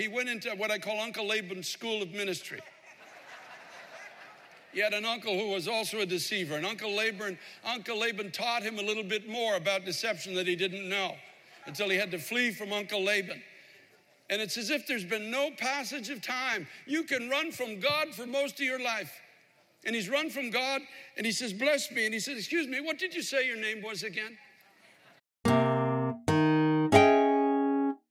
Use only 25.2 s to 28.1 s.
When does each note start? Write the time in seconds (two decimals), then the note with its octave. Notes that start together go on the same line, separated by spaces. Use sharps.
25.45 C3 A#3
26.28 D#3
26.92 C#4 G#4 D#5 F5 G5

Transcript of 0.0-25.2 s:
He went into what I call Uncle Laban's school of ministry. He had an uncle who was also a deceiver, and Uncle Laban, Uncle Laban taught him a little bit more about deception that he didn't know until he had to flee from Uncle Laban. And it's as if there's been no passage of time. You can run from God for most of your life. And he's run from God and he says, Bless me. And he says, Excuse me, what did you say your name was again?